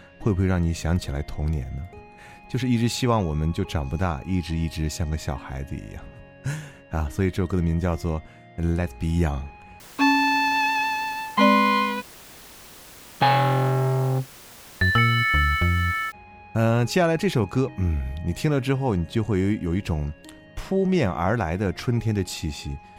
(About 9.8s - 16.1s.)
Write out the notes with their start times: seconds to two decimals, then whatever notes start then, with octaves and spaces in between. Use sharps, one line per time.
9.99 C#4 A5
11.38 G#3 C4 B4 D5 C6
13.21 C3 G#5
14.81 F#2 A6
14.95 A#2 E6 C#7
15.34 D2
15.61 F2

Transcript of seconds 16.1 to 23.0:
嗯，接下来这首歌，嗯，你听了之后，你就会有有一种扑面而来的春天的气息，